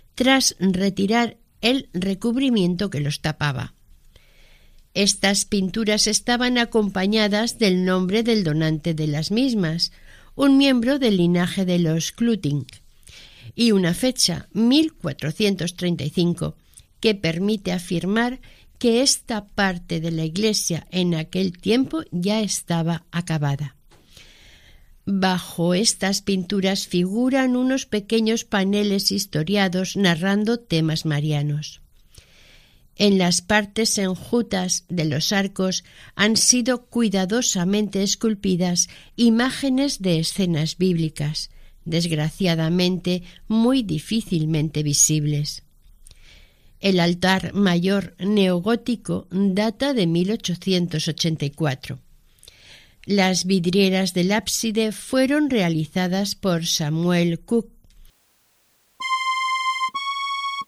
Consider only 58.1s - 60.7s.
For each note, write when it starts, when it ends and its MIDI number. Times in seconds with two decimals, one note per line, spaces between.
59.01 59.88 84
59.95 60.61 85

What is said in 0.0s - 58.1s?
tras retirar el recubrimiento que los tapaba. Estas pinturas estaban acompañadas del nombre del donante de las mismas, un miembro del linaje de los Cluting, y una fecha, 1435, que permite afirmar que esta parte de la iglesia en aquel tiempo ya estaba acabada. Bajo estas pinturas figuran unos pequeños paneles historiados narrando temas marianos. En las partes enjutas de los arcos han sido cuidadosamente esculpidas imágenes de escenas bíblicas, desgraciadamente muy difícilmente visibles. El altar mayor neogótico data de 1884. Las vidrieras del ábside fueron realizadas por Samuel Cook